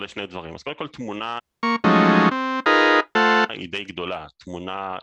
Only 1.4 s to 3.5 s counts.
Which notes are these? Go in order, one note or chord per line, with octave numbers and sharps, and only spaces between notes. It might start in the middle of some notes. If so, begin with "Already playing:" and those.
A#3 C#6
F3 F#3 G#3 A3 C#4 D#4
C4
D#4 F4 G#4 A#4 B4
A3 F4 A4 C5 F#5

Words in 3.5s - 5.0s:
היא די גדולה, תמונה